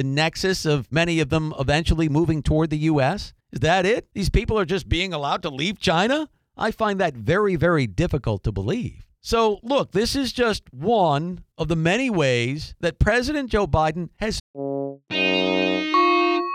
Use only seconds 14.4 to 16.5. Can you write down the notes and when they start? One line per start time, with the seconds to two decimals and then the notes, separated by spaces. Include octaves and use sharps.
14.56 C#3
15.12 F#2 D#4
15.94 F4 C#6